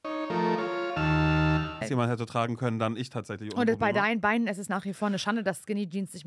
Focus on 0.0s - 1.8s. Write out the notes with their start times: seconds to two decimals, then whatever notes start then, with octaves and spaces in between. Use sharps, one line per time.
0.05 D#4 C#5
0.30 F3 A3 A#4
0.58 F4 C#5
0.96 D#2 D#3 A5 E6 F6